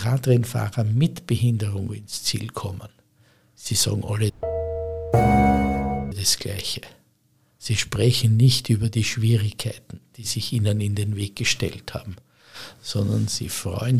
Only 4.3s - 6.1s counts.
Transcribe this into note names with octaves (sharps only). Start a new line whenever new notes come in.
E2 A#4 E5
C#2 A#2 F#5